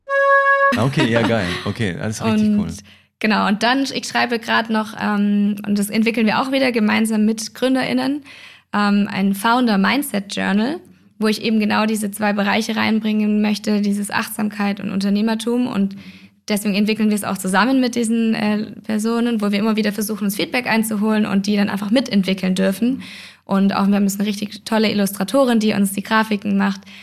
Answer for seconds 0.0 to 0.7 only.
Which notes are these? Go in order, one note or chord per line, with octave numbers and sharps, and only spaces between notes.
C#5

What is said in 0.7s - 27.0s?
Okay, ja geil. Okay, ist richtig und, cool. Genau, und dann, ich schreibe gerade noch, ähm, und das entwickeln wir auch wieder gemeinsam mit GründerInnen, ähm, ein Founder Mindset Journal, wo ich eben genau diese zwei Bereiche reinbringen möchte, dieses Achtsamkeit und Unternehmertum. Und deswegen entwickeln wir es auch zusammen mit diesen äh, Personen, wo wir immer wieder versuchen, uns Feedback einzuholen und die dann einfach mitentwickeln dürfen. Und auch wir haben jetzt eine richtig tolle Illustratorin, die uns die Grafiken macht,